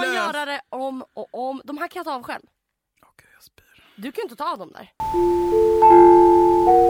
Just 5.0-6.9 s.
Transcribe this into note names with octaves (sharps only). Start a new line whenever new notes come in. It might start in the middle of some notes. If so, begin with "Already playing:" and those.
Already playing: A5
F4
A4
A5
F4 G#5
F4
A#4 F#5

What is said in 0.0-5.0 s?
lös. göra det om och om. De här kan jag ta av själv. Gud, jag spyr. Du kan ju inte ta av dem där.